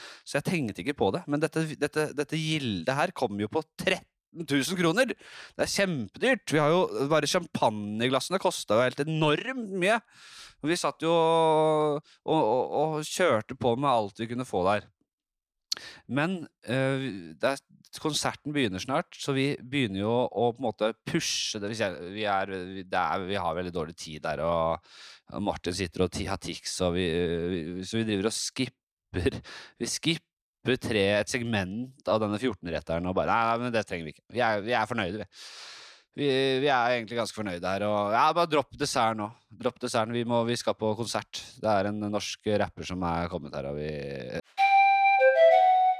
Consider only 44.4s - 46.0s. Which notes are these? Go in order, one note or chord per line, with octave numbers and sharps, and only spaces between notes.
G5
C5
E5
F#5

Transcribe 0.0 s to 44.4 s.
så jeg tenkte ikke på det. Men dette, dette, dette gildet her kom jo på 13 000 kroner! Det er kjempedyrt! Vi har jo, Bare champagneglassene kosta jo helt enormt mye. Vi satt jo og, og, og, kjørte på med alt vi kunne få der. Men øh, er, konserten begynner snart, så vi begynner jo å, på en måte pushe det. Vi, er, det er, vi har veldig dårlig tid der, og Martin sitter og har tics, vi, så vi driver og skipper. Vi skipper tre, et segment av denne 14-retteren og bare Nei, men det trenger vi ikke. Vi er, vi er fornøyde, vi vi, vi, er egentlig ganske fornøyde her. Og, ja, bare dropp desserten nå. Dropp desserten. Vi, vi, skal på konsert. Det er en norsk rapper som er kommet her, og vi